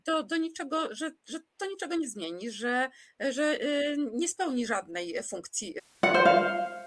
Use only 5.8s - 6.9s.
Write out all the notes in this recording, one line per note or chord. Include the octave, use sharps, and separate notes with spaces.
F#5
C5
F5